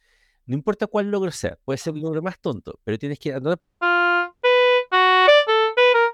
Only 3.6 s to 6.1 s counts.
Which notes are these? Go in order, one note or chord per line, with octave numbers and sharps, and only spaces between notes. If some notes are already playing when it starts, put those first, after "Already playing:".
F4
B4
F#4
D5
A4
B4
A#4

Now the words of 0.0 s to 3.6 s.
No importa cuál logro sea, puede ser el logro más tonto, pero tienes que anotar